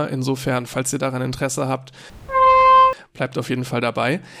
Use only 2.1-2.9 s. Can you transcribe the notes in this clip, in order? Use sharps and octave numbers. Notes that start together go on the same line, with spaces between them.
C5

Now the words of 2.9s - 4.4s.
bleibt auf jeden Fall dabei.